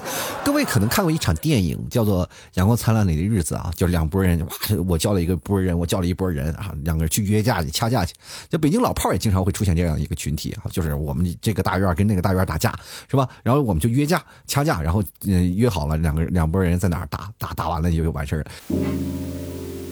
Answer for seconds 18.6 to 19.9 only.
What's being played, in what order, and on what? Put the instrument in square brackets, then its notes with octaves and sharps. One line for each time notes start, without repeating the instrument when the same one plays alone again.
[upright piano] F2 C#3 G3